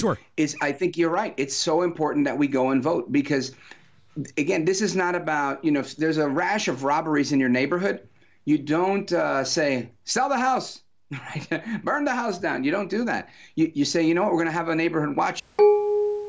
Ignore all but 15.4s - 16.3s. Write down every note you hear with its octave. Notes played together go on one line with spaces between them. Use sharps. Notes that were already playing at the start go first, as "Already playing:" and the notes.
G#4 G#5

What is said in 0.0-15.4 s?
Sure. Is I think you're right. It's so important that we go and vote because, again, this is not about you know, if there's a rash of robberies in your neighborhood, you don't uh, say sell the house Right? Burn the house down. You don't do that. You, you say, you know what, we're going to have a neighborhood watch.